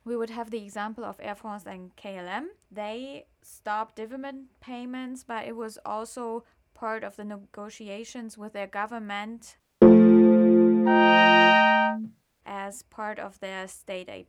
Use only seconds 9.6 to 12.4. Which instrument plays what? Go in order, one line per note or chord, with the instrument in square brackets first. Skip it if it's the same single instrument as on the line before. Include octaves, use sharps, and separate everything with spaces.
[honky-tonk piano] F3 [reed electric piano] A3
[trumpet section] D#5 G5 A#5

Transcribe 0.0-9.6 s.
we would have the example of Air France and KLM. They stopped dividend payments, but it was also part of the negotiations with their government